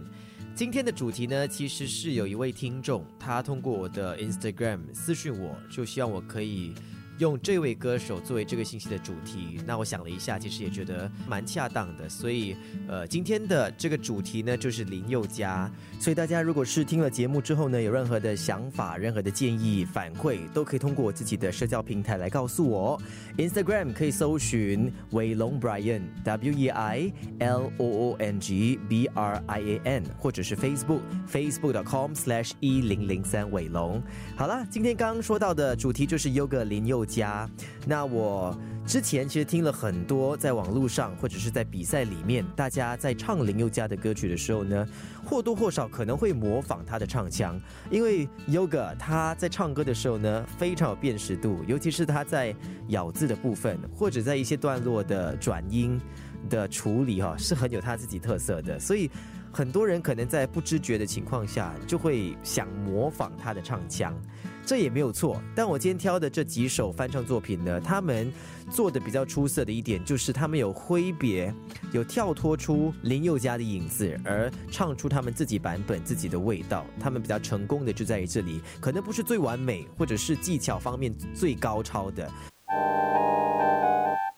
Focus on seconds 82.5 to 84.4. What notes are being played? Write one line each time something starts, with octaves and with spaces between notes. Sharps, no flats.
G2 D#3 G#3 G5 A5
G#5 A#5
G5 A5
F#5 G#5
G5 A5